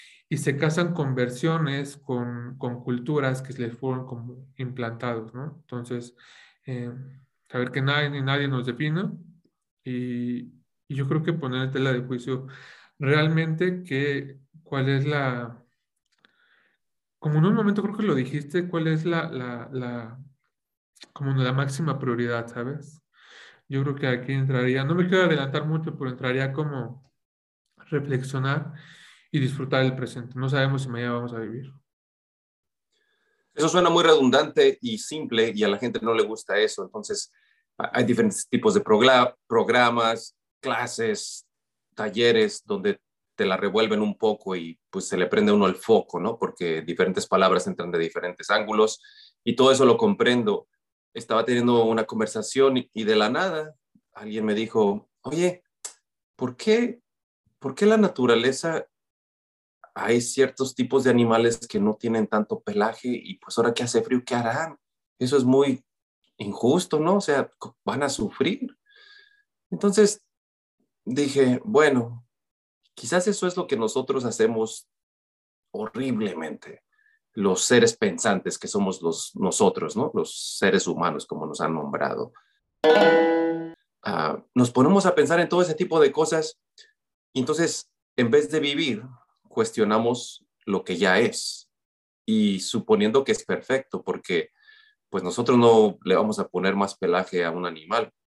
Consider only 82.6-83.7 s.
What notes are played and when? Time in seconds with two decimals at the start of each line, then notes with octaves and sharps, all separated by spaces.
82.84 D#3
82.90 B3
82.95 G#3
83.01 E3